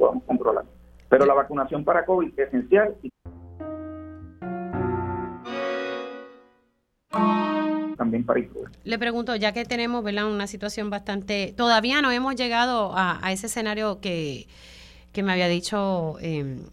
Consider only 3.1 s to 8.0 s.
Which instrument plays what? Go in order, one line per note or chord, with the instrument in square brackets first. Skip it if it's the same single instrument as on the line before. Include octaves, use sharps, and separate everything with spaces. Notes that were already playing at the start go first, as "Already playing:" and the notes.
[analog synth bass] F2
[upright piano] D#4
[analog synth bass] F#3 [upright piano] F4
[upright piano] B1 F3 F#3 [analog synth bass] F#2
[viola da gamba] A#3 C#4 [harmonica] F#4 B4 D#6
[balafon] F#3 G#3 F4 [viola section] D#4 [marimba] A5 C#6